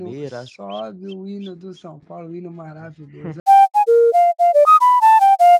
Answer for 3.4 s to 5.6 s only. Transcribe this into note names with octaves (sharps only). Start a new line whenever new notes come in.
G5
G#5
A#4
F5
F5
D5
D#6
B5
A5
G5
F5